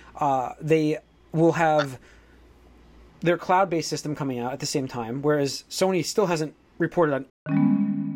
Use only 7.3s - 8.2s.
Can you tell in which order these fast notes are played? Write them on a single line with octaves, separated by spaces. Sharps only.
D#3 C#4 G3 G#3 B3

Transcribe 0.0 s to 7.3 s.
Uh, they will have their cloud-based system coming out at the same time, whereas Sony still hasn't reported on